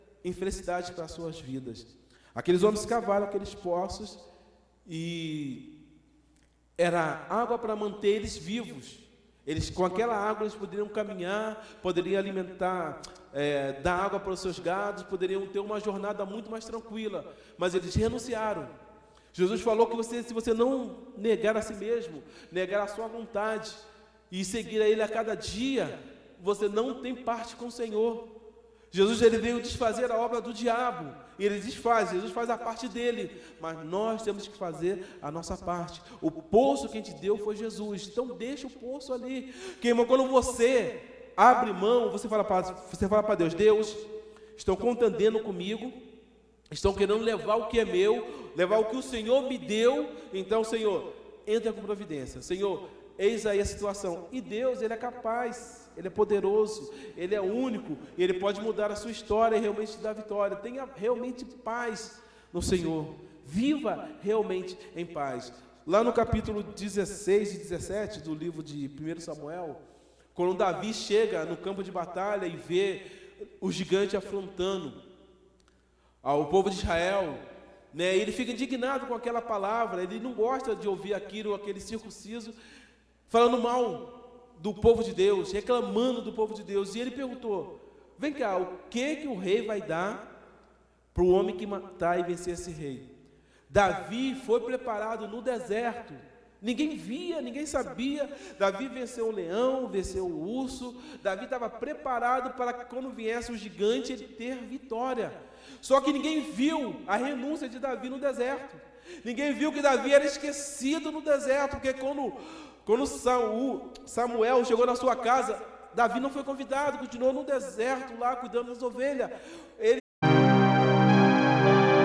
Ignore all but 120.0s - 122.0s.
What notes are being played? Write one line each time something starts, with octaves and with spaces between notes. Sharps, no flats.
C3 D#3 G3 G5
G5
G#5
G#5
D5